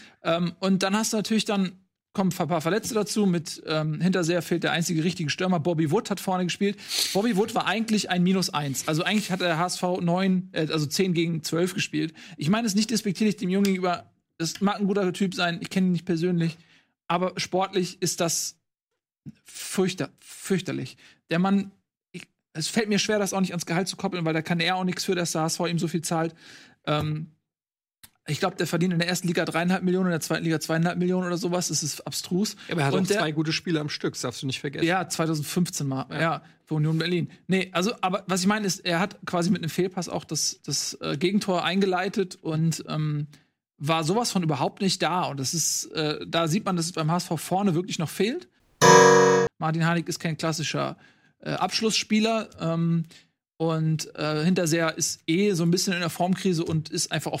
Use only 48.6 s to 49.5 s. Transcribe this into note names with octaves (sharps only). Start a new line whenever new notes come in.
C#3 F#3 A#3 B4 D5 C6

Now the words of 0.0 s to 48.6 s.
Ähm, und dann hast du natürlich dann, kommen ein paar Verletzte dazu. Mit ähm, Hinterseher fehlt der einzige richtige Stürmer. Bobby Wood hat vorne gespielt. Bobby Wood war eigentlich ein Minus eins. Also eigentlich hat der HSV neun, äh, also zehn gegen zwölf gespielt. Ich meine es nicht despektierlich dem Jungen gegenüber. Das mag ein guter Typ sein. Ich kenne ihn nicht persönlich. Aber sportlich ist das fürchter, fürchterlich. Der Mann, ich, es fällt mir schwer, das auch nicht ans Gehalt zu koppeln, weil da kann er auch nichts für, dass der HSV ihm so viel zahlt. Ähm, ich glaube, der verdient in der ersten Liga dreieinhalb Millionen, in der zweiten Liga zweieinhalb Millionen oder sowas. Das ist abstrus. Ja, aber er hat Und auch der- zwei gute Spiele am Stück, das darfst du nicht vergessen. Ja, 2015 mal. Ja. für Union Berlin. Nee, also, aber was ich meine ist, er hat quasi mit einem Fehlpass auch das, das äh, Gegentor eingeleitet und ähm, war sowas von überhaupt nicht da. Und das ist, äh, da sieht man, dass es beim HSV vorne wirklich noch fehlt.